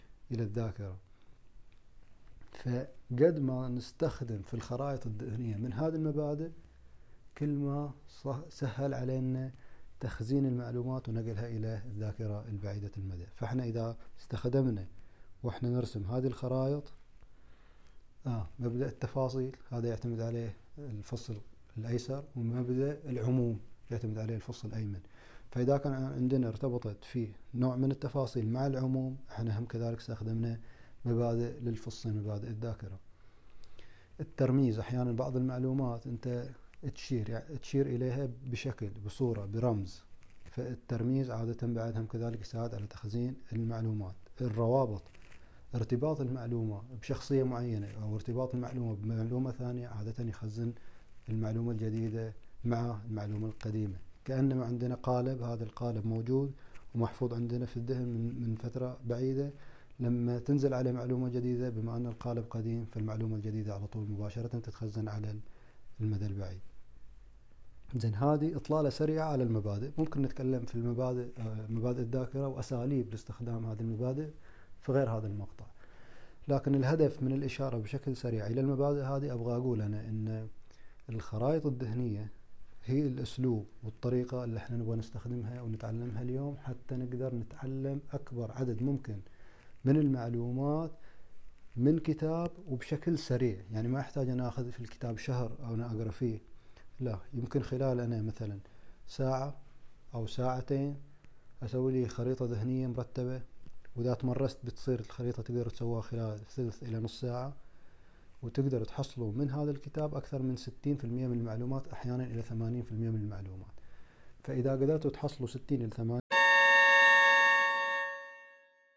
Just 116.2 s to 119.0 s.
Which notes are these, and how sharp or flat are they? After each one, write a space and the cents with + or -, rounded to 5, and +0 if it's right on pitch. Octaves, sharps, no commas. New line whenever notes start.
C#5 +0 A#5 -35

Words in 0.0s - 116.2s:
إلى الذاكرة. فقد ما نستخدم في الخرائط الذهنية من هذه المبادئ كل ما سهل علينا تخزين المعلومات ونقلها إلى الذاكرة البعيدة المدى. فإحنا إذا استخدمنا وإحنا نرسم هذه الخرائط آه مبدأ التفاصيل هذا يعتمد عليه الفصل الأيسر ومبدأ العموم يعتمد عليه الفصل الأيمن. فإذا كان عندنا ارتبطت في نوع من التفاصيل مع العموم إحنا هم كذلك استخدمنا مبادئ للفصين مبادئ الذاكرة. الترميز أحيانا بعض المعلومات أنت تشير يعني تشير إليها بشكل بصورة برمز. فالترميز عادة بعدهم كذلك يساعد على تخزين المعلومات. الروابط ارتباط المعلومة بشخصية معينة أو ارتباط المعلومة بمعلومة ثانية عادة يخزن المعلومة الجديدة مع المعلومة القديمة. كأنما عندنا قالب هذا القالب موجود ومحفوظ عندنا في الذهن من فترة بعيدة. لما تنزل عليه معلومة جديدة بما أن القالب قديم فالمعلومة الجديدة على طول مباشرة تتخزن على المدى البعيد. زين هذه إطلالة سريعة على المبادئ. ممكن نتكلم في المبادئ آه، مبادئ الذاكرة وأساليب لاستخدام هذه المبادئ في غير هذا المقطع. لكن الهدف من الإشارة بشكل سريع إلى المبادئ هذه أبغى أقول أنا أن الخرائط الذهنية هي الأسلوب والطريقة اللي إحنا نبغى نستخدمها ونتعلمها اليوم حتى نقدر نتعلم أكبر عدد ممكن من المعلومات من كتاب وبشكل سريع. يعني ما يحتاج أنا أخذ في الكتاب شهر أو أنا أقرأ فيه. لا يمكن خلال أنا مثلا ساعة أو ساعتين أسوي لي خريطة ذهنية مرتبة وإذا تمرست بتصير الخريطة تقدر تسويها خلال ثلث إلى نص ساعة وتقدر تحصلوا من هذا الكتاب أكثر من 60% من المعلومات أحيانا إلى 80% من المعلومات. فإذا قدرتوا تحصلوا 60 إلى 80%